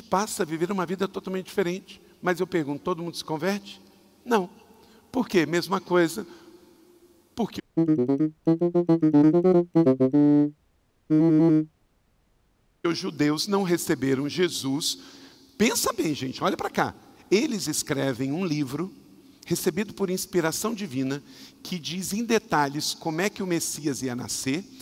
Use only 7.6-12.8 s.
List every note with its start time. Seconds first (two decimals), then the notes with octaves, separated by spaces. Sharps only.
7.77 E3
7.88 D#3
7.98 B2
8.08 C#3
8.19 D#3
8.47 E3
8.61 F3
8.75 F3
8.89 E3
9.02 D#3
9.13 D3
9.23 D#3
9.33 F3
9.44 F#3
9.54 F3
9.75 E3
9.86 C3
10.00 C3
10.13 D3
11.10 D#3
11.20 E3
11.29 D#3
11.40 E3
11.49 D#3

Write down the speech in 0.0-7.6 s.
passa a viver uma vida totalmente diferente. Mas eu pergunto: todo mundo se converte? Não. Por quê? Mesma coisa. Porque